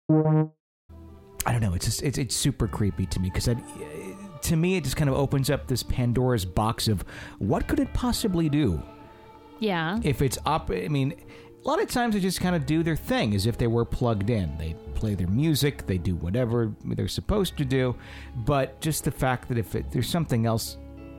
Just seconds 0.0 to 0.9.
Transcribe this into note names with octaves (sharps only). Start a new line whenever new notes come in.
D#3
D#3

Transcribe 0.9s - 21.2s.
I don't know. It's just it's it's super creepy to me because to me it just kind of opens up this Pandora's box of what could it possibly do Yeah. if it's up. I mean, a lot of times they just kind of do their thing as if they were plugged in. They play their music, they do whatever they're supposed to do, but just the fact that if it, there's something else